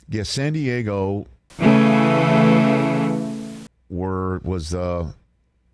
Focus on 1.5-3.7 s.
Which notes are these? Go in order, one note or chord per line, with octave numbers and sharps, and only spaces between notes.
C#3 E3 A3